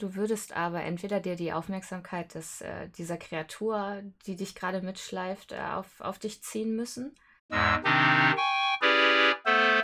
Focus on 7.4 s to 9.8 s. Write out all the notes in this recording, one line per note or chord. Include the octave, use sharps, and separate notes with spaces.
E2 G#2 G#3 E6
C3 D#3 C4 D4 D#4 G4
G5 G#5 C#6
C#4 E4 G4 G#4 B4 D5
A3 B3 A4 C5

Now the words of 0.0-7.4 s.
Du würdest aber entweder dir die Aufmerksamkeit des, äh, dieser Kreatur, die dich gerade mitschleift, äh, auf, auf dich ziehen müssen.